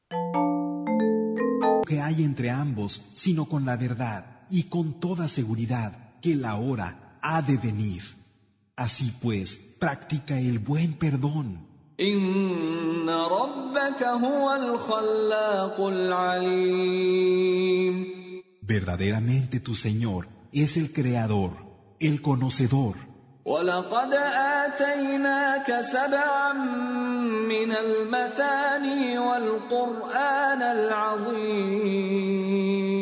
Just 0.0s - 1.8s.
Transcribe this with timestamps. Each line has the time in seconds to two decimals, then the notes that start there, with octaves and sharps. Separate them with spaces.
0.11 F3 B4 A5
0.34 D4 C#5 F5 A5 A#5
0.87 A3 C5
1.00 A4
1.36 C4 A#4 B4
1.61 A4 D#5 G5 A5 A#5 D#6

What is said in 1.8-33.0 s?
que hay entre ambos, sino con la verdad y con toda seguridad que la hora ha de venir. Así pues, practica el buen perdón. Verdaderamente tu Señor es el Creador, el Conocedor. ولقد آتيناك سبعا من المثاني والقرآن العظيم